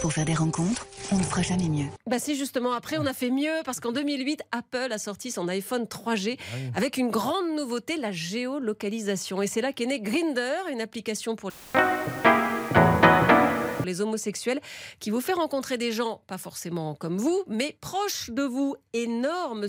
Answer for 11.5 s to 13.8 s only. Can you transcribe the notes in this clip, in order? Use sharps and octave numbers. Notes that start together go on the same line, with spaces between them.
C4 D#4 F#4
A#3 E4 G4 G#4
E2 A2 F#3 F#5
E3 F#3 B3 E4 B4 D#5
A#3 B3 C#4 D4 E4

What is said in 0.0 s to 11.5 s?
Pour faire des rencontres, on ne fera jamais mieux. Bah c'est justement après on a fait mieux parce qu'en 2008 Apple a sorti son iPhone 3G avec une grande nouveauté la géolocalisation et c'est là qu'est née Grinder une application pour